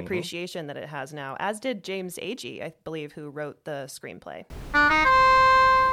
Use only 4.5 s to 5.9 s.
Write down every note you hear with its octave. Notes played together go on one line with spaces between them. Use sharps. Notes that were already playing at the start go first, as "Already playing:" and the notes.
D4
D#4
C5